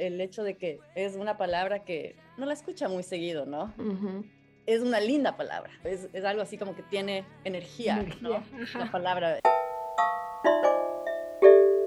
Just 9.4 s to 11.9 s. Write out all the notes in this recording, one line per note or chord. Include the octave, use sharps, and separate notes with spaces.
A#4 B4 E5 G5 A5
F5 A5 C#6 D#6 E6
D#4 F4 D5 E5 C6
C5 D5 D#5 G#5 D6
E5
G4 A4 D5 E5